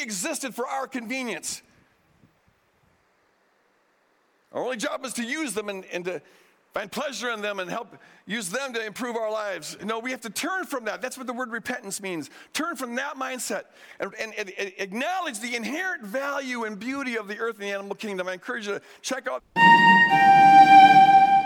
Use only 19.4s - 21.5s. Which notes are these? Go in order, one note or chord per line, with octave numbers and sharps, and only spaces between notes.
A#5
G5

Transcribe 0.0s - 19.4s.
existed for our convenience. Our only job is to use them and, and to find pleasure in them and help use them to improve our lives. No, we have to turn from that. That's what the word repentance means. Turn from that mindset and, and, and, acknowledge the inherent value and beauty of the earth and the animal kingdom. I encourage you to check out